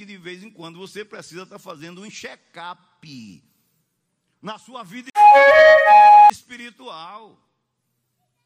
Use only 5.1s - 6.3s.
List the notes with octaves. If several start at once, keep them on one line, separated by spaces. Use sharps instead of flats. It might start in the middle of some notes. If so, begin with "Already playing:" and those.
G#5
C#5
D#5
G#5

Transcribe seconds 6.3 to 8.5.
espiritual